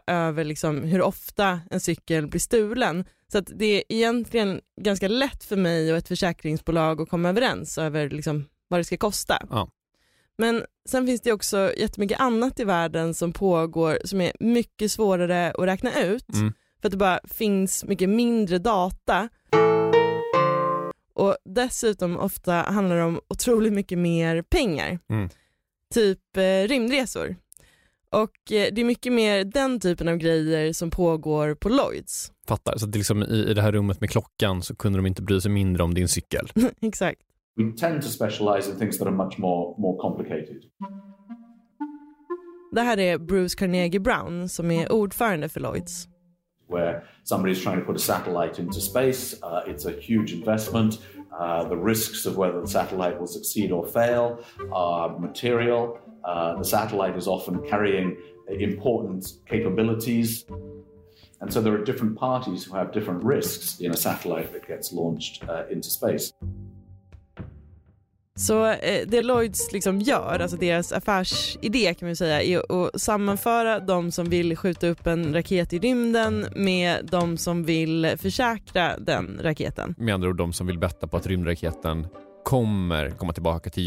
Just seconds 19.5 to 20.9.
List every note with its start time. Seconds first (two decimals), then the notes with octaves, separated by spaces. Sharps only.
19.53 A2 E3 A4
19.93 A#4
20.33 D3 F3 C5